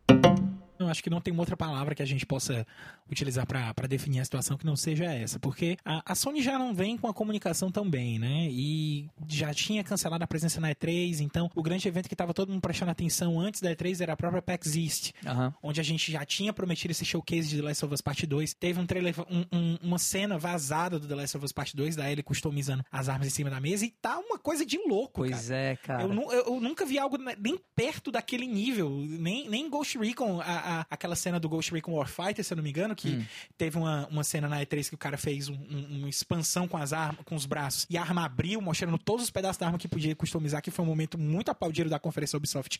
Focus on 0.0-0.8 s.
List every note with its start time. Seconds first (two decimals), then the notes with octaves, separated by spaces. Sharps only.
0.09 C3
0.24 F3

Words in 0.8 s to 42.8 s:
Eu acho que não tem uma outra palavra que a gente possa utilizar pra pra definir a situação que não seja essa, porque a, a Sony já não vem com a comunicação tão bem, né? E já tinha cancelado a presença na E3, então o grande evento que estava todo mundo prestando atenção antes da E3 era a própria PAX East, Aham. onde a gente já tinha prometido esse showcase de The Last of Us Part 2. Teve um trailer, um- um- uma cena vazada do The Last of Us Part 2, da Ellie customizando as armas em cima da mesa, e tá uma coisa de louco, cara. Pois é, cara. Eu, eu- eu nunca vi algo ne- nem perto daquele nível. Nem, nem Ghost Recon, a- a- aquela cena do Ghost Recon Warfighter, se eu não me engano, que Hum. teve uma, uma cena na E3 que o cara fez um- um- uma expansão com as armas, com os braços, e a arma abriu, mostrando todos os pedaços da arma que podia customizar, que foi um momento muito aplaudido da conferência Ubisoft.